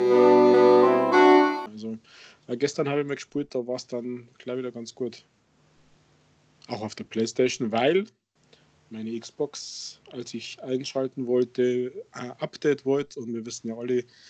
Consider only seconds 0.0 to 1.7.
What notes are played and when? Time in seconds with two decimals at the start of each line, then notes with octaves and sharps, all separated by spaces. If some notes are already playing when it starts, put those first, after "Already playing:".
Already playing: B2 G3
0.11 B3 D4
0.54 B3 D4
0.83 C4 E4
1.12 D4 F#4